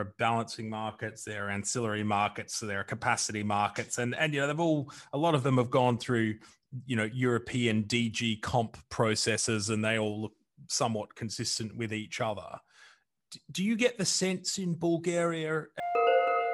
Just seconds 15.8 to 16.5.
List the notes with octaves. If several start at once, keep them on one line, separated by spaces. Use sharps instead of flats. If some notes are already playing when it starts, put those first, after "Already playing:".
Already playing: F5
A#4
C5
A#4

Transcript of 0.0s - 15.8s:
balancing markets, there are ancillary markets, so there are capacity markets, and and you know, they've all a lot of them have gone through you know European DG comp processes, and they all look somewhat consistent with each other. Do you get the sense in Bulgaria